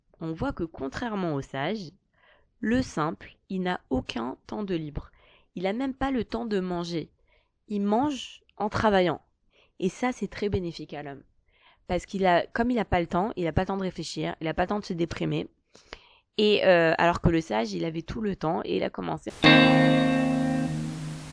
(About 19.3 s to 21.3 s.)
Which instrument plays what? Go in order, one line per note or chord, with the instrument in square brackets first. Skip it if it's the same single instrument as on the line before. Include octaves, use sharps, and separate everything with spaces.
[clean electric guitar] D#2 C4 [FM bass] D#3